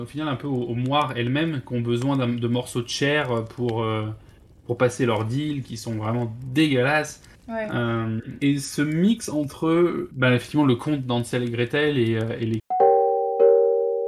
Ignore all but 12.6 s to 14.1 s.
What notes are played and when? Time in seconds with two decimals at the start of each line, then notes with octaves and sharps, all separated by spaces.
12.70 F#5
12.80 G4 A#4 C#5 G5
13.40 G4 A#4 C#5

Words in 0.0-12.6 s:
final un peu aux, moires elles-mêmes qui ont besoin de morceaux de chair pour pour passer leur deal, qui sont vraiment dégueulasses. Euh, et ce mix entre bah, effectivement le conte d'Ansel et Gretel et, euh, les